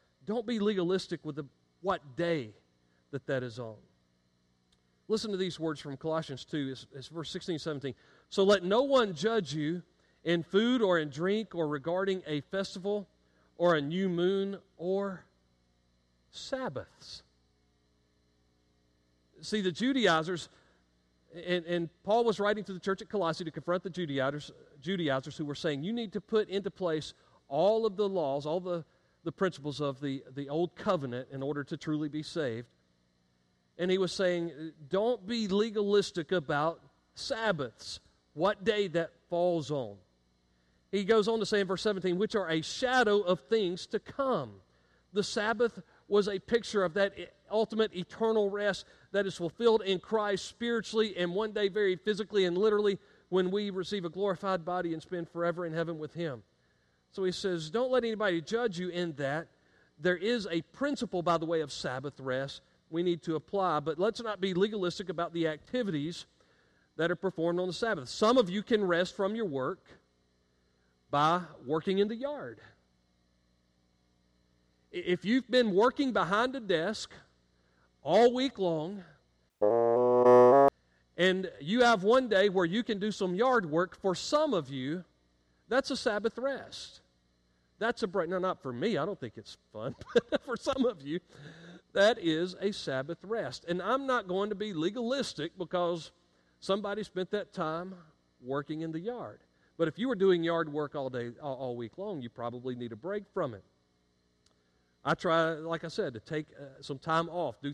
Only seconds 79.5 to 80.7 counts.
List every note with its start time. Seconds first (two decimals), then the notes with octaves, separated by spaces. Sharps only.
79.61 G#2
79.70 A#2
79.96 B2
80.24 B2
80.52 C#3